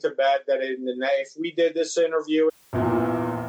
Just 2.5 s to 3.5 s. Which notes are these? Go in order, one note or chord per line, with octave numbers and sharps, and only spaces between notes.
A#1 E2 A#2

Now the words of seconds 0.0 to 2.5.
to bet that in the if we did this interview